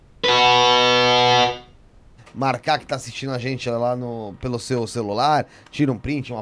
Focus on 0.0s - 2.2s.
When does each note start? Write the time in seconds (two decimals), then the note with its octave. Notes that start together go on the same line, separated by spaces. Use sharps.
0.24 F#4 B4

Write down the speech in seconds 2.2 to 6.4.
marcar que tá assistindo a gente lá no, pelo seu celular, tira um print, uma